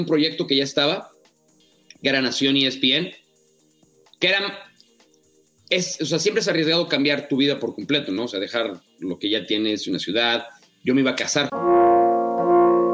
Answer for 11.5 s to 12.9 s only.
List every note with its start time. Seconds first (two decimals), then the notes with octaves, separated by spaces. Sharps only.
11.52 F3 A#3 C#4
12.38 F3 A#3 C#4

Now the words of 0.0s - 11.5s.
un proyecto que ya estaba, que era Nación ESPN, que era, es, o sea, siempre es arriesgado cambiar tu vida por completo, ¿no? O sea, dejar lo que ya tienes, una ciudad, yo me iba a casar